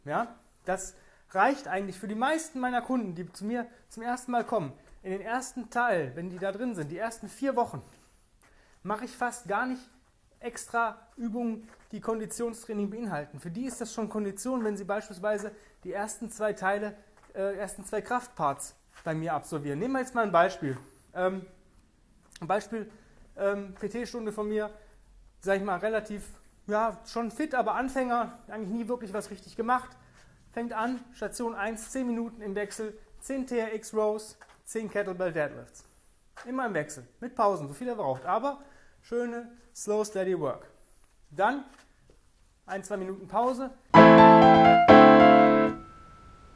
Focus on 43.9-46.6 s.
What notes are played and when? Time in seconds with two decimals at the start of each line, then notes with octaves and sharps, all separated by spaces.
43.94 E3 A3 C4 E4 B5
44.18 A5
44.42 G5
44.54 G5
44.65 F5
44.88 D3 A3 C4 E4 G5
45.20 F5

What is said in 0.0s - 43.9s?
Ja? Das reicht eigentlich für die meisten meiner Kunden, die zu mir zum ersten Mal kommen. In den ersten Teil, wenn die da drin sind, die ersten vier Wochen, mache ich fast gar nicht extra Übungen, die Konditionstraining beinhalten. Für die ist das schon Kondition, wenn sie beispielsweise die ersten zwei Teile, äh, ersten zwei Kraftparts bei mir absolvieren. Nehmen wir jetzt mal ein Beispiel. Ähm, ein Beispiel ähm, PT-Stunde von mir, sage ich mal, relativ, ja, schon fit, aber Anfänger, eigentlich nie wirklich was richtig gemacht. Fängt an, Station 1, 10 Minuten im Wechsel, 10 TRX Rows, 10 Kettlebell Deadlifts. Immer im Wechsel, mit Pausen, so viel er braucht. Aber schöne, slow, steady work. Dann ein, zwei Minuten Pause.